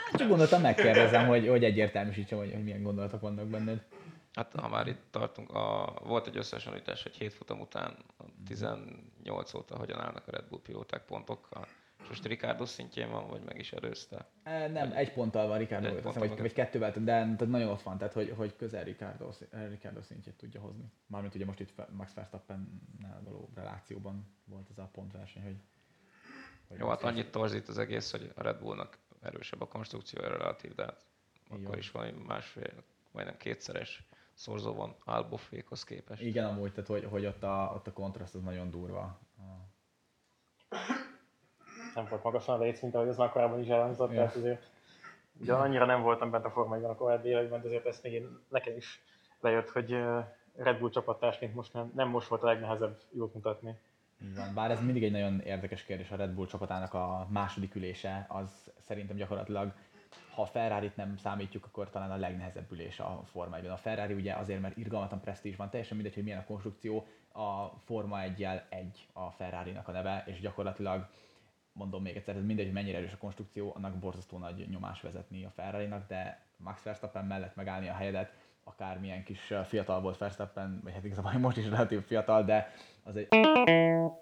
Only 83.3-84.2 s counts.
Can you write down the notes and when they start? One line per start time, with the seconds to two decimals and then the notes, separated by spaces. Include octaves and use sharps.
83.32 A3
83.44 D#4
83.56 B3
83.67 E3